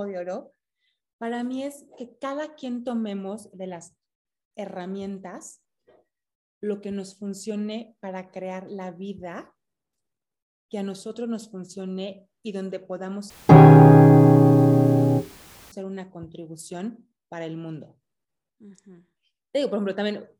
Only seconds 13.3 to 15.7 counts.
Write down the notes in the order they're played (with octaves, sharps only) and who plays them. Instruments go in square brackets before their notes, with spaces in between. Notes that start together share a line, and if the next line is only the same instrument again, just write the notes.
[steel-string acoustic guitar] B2 D#3 C#4 G4 G#4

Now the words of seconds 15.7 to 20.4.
ser una contribución para el mundo. Uh -huh. Te digo, por ejemplo, también